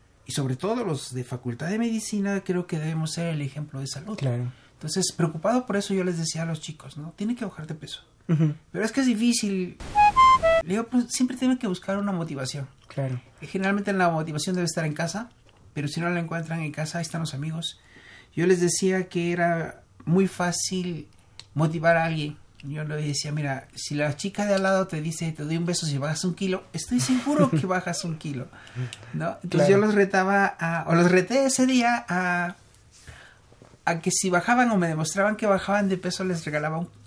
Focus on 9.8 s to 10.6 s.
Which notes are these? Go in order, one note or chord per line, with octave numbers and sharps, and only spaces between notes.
G#5
C6
E5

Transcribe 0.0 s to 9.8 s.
Y sobre todo los de facultad de medicina creo que debemos ser el ejemplo de salud. Claro. Entonces, preocupado por eso yo les decía a los chicos, ¿no? Tienen que bajar de peso. Pero es que es difícil.